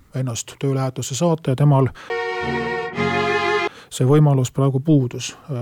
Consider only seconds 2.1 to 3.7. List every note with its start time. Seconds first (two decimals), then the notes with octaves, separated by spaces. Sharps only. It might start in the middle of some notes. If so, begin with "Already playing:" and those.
Already playing: F#4 A#4
2.42 D#2 C#3 F3 A#3
2.95 F#2 C#3 F#3 A#3 F4 G#4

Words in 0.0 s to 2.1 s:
ennast töölähetusse saata ja temal